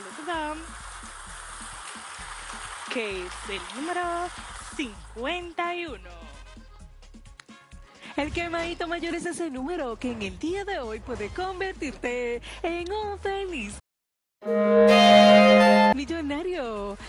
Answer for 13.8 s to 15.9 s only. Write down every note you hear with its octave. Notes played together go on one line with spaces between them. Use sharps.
G#3 A#4
C5 D#5 F5
A5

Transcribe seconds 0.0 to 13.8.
Lotodom, que es el número 51. El quemadito mayor es ese número que en el día de hoy puede convertirte en un feliz